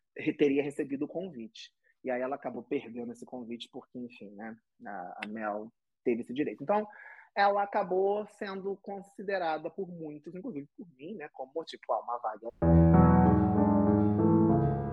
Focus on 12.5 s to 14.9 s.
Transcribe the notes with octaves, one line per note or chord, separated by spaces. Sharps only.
E2
B2 F#3
G#2
G#3 D4
G#2
E3 A3
C#2